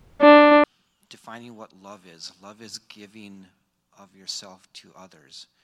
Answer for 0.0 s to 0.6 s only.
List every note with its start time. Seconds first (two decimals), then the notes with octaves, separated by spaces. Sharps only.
0.22 D4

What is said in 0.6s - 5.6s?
defining what love is. Love is giving of yourself to others.